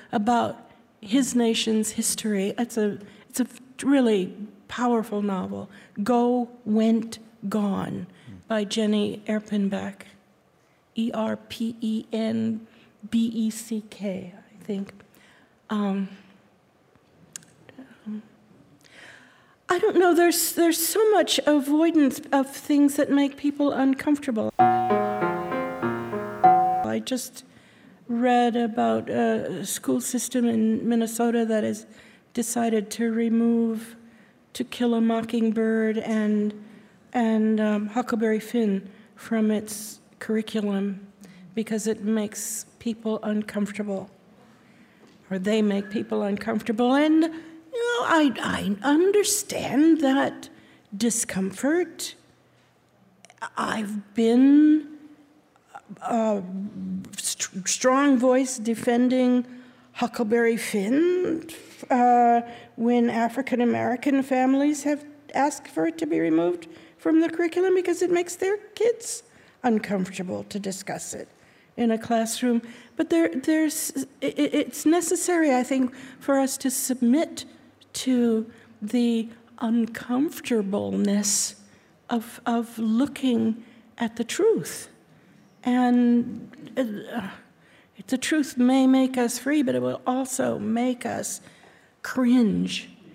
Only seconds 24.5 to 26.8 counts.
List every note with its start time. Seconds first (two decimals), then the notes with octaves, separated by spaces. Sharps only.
24.59 A#2 F#5
24.90 G#3
25.21 F3
25.52 C4
25.82 A#2
26.12 G#3
26.44 F3 F#5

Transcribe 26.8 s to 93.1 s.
I just read about a school system in Minnesota that has decided to remove "To Kill a Mockingbird" and and um, Huckleberry Finn from its curriculum because it makes people uncomfortable, or they make people uncomfortable, and you know, I, I understand that discomfort. I've been a st- strong voice defending Huckleberry Finn uh, when African American families have asked for it to be removed from the curriculum because it makes their kids uncomfortable to discuss it in a classroom. But there, there's, it, it's necessary, I think, for us to submit to the uncomfortableness of, of looking at the truth. And uh, the truth may make us free, but it will also make us cringe.